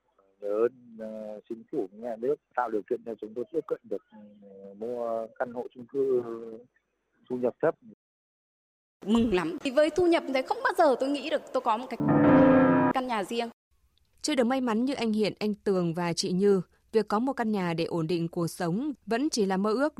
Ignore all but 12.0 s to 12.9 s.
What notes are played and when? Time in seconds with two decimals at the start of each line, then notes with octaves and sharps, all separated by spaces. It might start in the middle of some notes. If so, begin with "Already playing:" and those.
Already playing: F2 D3 A3
12.08 A1
12.24 F2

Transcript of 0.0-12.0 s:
Nhớ ơn uh, chính phủ nhà nước tạo điều kiện cho chúng tôi tiếp cận được uh, mua căn hộ chung cư thu nhập thấp. Mừng lắm. Thì với thu nhập thế không bao giờ tôi nghĩ được tôi có một cái